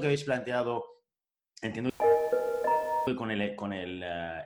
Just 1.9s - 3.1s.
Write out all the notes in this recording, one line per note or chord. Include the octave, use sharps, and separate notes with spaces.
A#4 D#5 G#5
B4
D#5 A#5